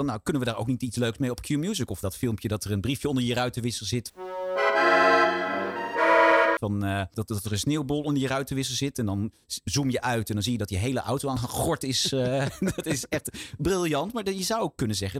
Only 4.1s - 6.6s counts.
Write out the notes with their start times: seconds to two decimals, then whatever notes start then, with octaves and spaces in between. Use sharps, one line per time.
4.16 F#3
4.56 G#4 B4 E5 G5 C6 F#6
4.75 F#2 F4 E5 G#5 G6
5.42 G2 A#2
5.75 A#5
5.96 E4 A#4 B4 C#5 D#5